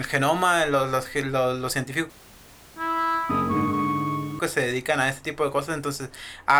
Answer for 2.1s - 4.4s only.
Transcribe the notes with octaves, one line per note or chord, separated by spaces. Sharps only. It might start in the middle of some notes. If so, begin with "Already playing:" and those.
E4
F#1 D#6
G#2 D3 C#6
C#6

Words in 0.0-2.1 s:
genoma, los, los, los, científicos